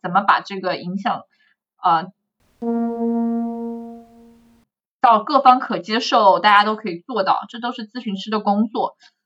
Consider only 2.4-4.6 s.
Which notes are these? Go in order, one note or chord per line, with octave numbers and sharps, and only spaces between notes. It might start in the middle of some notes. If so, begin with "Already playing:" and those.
A#3
A#3